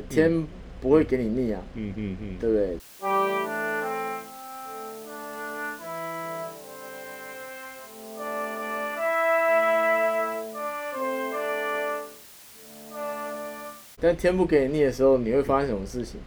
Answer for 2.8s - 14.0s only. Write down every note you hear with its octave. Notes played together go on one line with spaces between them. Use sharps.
A2 E3 G3 A3 G4
D4
C4
C4
D3 A3
D4
E3 E4
D3 G3
C4 C5
C3 A3
D4 D5
D4 D5
E4 E5
A2 A3
D4 D5
C3 A3 C4 C5
D4 D5
D3 A3
D4 D5
D4 D5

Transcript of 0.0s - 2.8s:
天不会给你腻啊，嗯嗯嗯，对不对？